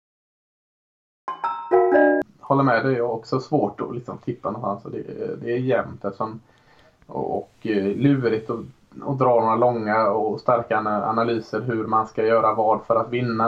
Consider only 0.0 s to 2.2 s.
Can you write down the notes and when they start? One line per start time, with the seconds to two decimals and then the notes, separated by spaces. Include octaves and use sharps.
1.28 C6
1.44 A#5 E6
1.71 F4 F#4 A#4 F5 G5
1.92 D4 F4 D5 D#5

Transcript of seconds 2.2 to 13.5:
håller med dig. Jag har också svårt att liksom tippa någonstans. Det, det är jämnt eftersom, och, och eh, lurigt att, och dra några långa och starka analyser hur man ska göra vad för att vinna